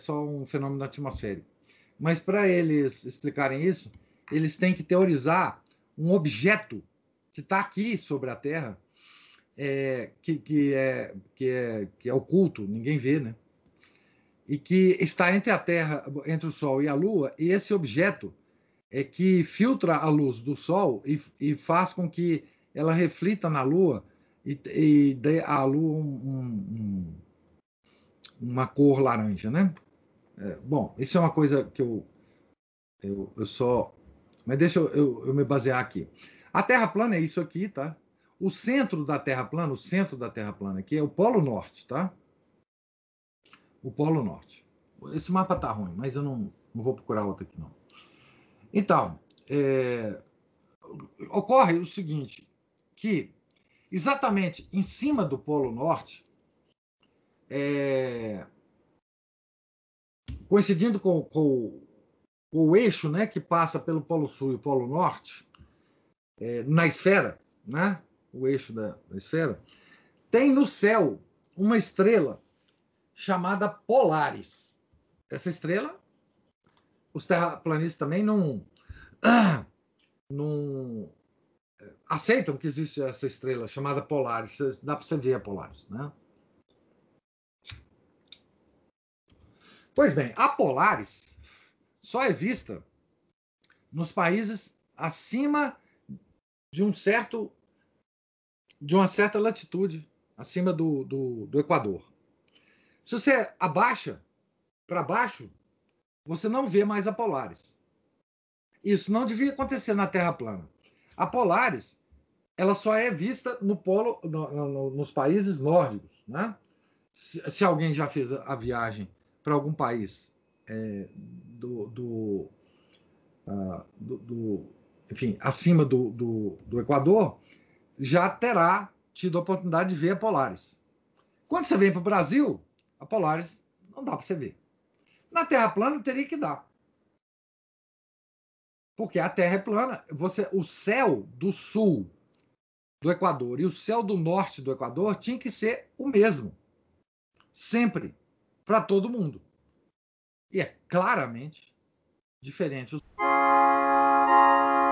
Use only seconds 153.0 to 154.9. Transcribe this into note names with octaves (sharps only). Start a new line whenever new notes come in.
C#4 F4 G#4 C6
C#4 F4 G#4 A#5